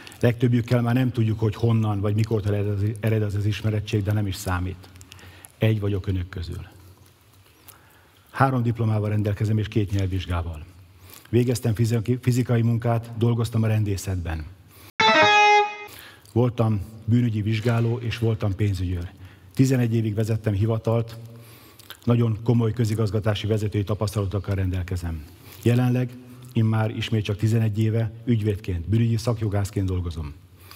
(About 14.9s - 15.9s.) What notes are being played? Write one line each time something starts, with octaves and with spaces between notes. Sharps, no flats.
A4
E5
D#4
G#4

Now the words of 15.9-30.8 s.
Voltam bűnügyi vizsgáló és voltam pénzügyőr. 11 évig vezettem hivatalt, nagyon komoly közigazgatási vezetői tapasztalatokkal rendelkezem. Jelenleg immár ismét csak 11 éve ügyvédként, bűnügyi szakjogászként dolgozom.